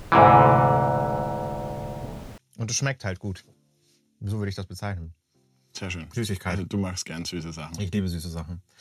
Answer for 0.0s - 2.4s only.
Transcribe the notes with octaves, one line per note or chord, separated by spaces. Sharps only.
D2 G#2 C3 E3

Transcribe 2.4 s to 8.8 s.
und es schmeckt halt gut. So würde ich das bezeichnen. Sehr schön. Süßigkeit. Also du magst gern süße Sachen. Ich liebe süße Sachen.